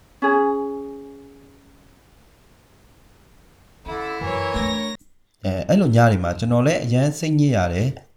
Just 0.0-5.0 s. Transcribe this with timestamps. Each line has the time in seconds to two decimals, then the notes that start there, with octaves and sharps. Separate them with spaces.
0.22 C#4 G#4
3.86 D3 C#4 E4
4.21 F#2 E3 A#4 C#5
4.54 A3 D4 A#6